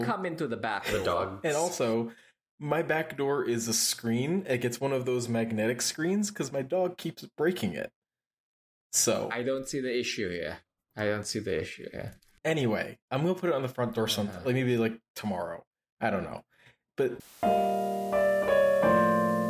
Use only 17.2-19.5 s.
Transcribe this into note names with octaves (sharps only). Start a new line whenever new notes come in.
A#2 G3 A#3 D#5 F5
D5 E5
D5
C#5 D#5
A2 F3 A#3 C5 D5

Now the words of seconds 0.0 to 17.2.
you come into the back The door. dog. And also, my back door is a screen. It gets one of those magnetic screens because my dog keeps breaking it. So, I don't see the issue here. I don't see the issue here. anyway, I'm gonna put it on the front door some Uh-huh. like maybe like tomorrow. I don't know. But